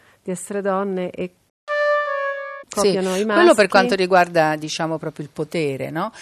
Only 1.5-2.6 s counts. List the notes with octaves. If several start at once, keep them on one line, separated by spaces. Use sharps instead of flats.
D5
C#5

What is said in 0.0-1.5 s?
di essere donne e